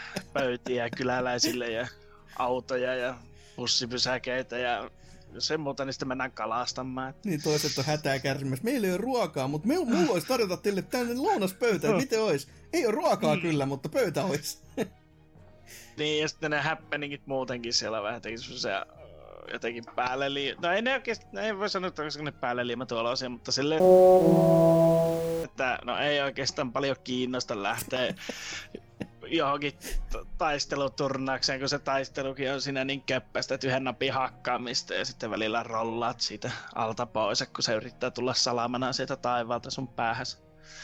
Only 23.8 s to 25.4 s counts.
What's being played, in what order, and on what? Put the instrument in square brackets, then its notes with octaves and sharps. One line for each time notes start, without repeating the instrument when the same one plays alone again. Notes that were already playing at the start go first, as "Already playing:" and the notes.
Already playing: [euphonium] F#3
E3